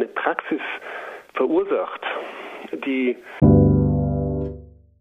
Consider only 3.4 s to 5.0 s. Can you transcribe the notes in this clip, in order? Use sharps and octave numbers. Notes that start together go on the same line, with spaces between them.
D2 G2 B3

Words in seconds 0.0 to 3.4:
Praxis verursacht, die